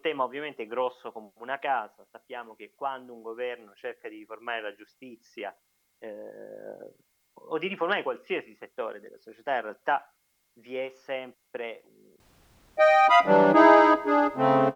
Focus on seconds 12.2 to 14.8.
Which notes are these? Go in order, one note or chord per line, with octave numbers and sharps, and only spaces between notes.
D#5 G5
F5 B5 D#6
E3 F#3 G3 D4
D#4 E4 G#4
D4 G#4
C#3 A3 C4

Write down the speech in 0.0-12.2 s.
tema ovviamente grosso come una casa, sappiamo che quando un governo cerca di riformare la giustizia eh, o di riformare qualsiasi settore della società, in realtà vi è sempre